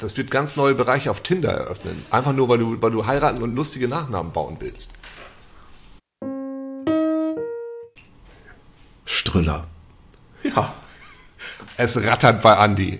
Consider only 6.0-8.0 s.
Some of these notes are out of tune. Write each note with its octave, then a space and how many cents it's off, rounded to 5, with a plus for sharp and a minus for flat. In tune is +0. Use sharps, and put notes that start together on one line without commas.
C4 +45
D#4 +30
A#4 +10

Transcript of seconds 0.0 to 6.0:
Das wird ganz neue Bereiche auf Tinder eröffnen. Einfach nur, weil du, weil du heiraten und lustige Nachnamen bauen willst.